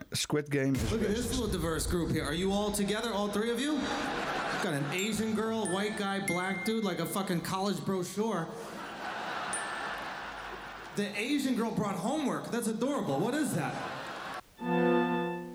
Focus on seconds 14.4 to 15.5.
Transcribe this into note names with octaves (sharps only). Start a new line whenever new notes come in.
F3 B3 A5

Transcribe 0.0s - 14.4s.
Squid Game is Look at this little diverse group here. Are you all together, all three of you? Got an Asian girl, white guy, black dude, like a fucking college brochure. The Asian girl brought homework. That's adorable. What is that?